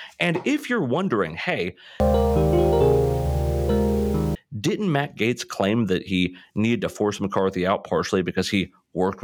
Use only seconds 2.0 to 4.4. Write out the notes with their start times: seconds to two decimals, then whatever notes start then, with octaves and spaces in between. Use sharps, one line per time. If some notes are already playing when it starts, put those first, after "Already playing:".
Already playing: D2 C3 G#3 A#4 C5 D5 F5 G5
2.14 A#4
2.36 D#3 G4
2.53 F4
2.59 G4
2.73 A#4
2.81 C3 G#4
3.25 D2
3.69 G#3 A#4
4.14 D#3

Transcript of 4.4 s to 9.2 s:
didn't Matt Gaetz claim that he needed to force McCarthy out partially because he worked